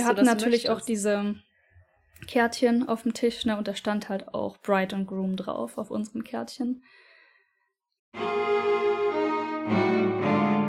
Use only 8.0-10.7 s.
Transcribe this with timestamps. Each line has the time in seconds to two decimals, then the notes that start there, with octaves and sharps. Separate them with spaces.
8.14 A#3 F4 G#4
9.09 D#4
9.66 A2 G3 F#4
10.18 D3 G#3 F4